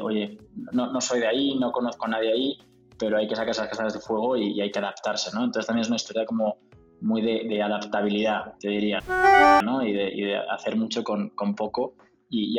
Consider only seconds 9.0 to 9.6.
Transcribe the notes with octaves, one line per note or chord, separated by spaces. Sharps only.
F#4
G4 G5
F#5
D4 G5